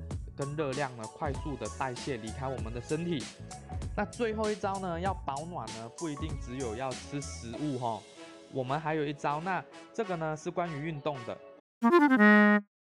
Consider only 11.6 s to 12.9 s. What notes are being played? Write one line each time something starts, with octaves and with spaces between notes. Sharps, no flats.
A#3
F4
D4
C4
G#3